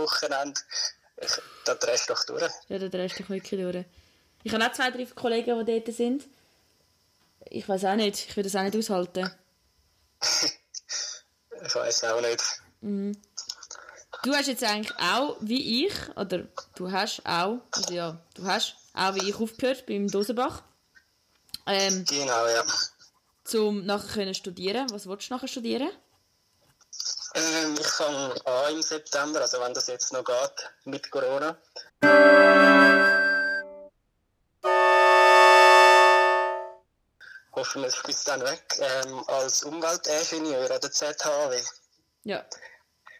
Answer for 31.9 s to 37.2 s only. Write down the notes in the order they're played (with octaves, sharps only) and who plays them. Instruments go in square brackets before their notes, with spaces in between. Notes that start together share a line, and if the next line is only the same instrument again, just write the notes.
[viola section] G3 C#4 E5 [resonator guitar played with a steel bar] D4 [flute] G6
[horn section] F#4 C#5 D#5 E5 A5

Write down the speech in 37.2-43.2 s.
Hoffen wir, es ist bis dann weg. Ähm, als Umweltingenieur an der ZHW. Ja.